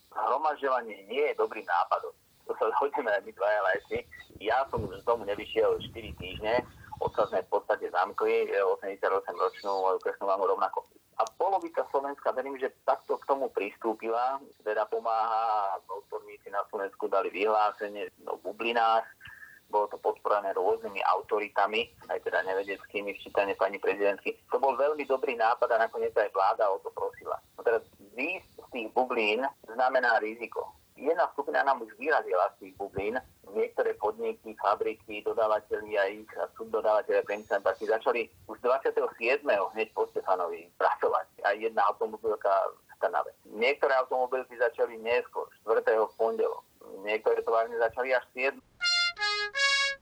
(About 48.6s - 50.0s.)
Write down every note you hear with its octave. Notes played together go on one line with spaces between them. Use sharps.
F5
G#4
C#5